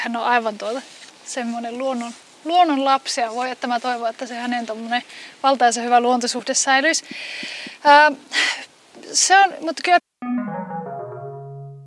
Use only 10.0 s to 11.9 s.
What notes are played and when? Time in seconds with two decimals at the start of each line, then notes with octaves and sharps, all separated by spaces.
10.22 B3
10.38 G#3
10.48 E3
10.54 F#3
10.70 E3
10.86 C#3
10.99 B2
11.12 C#3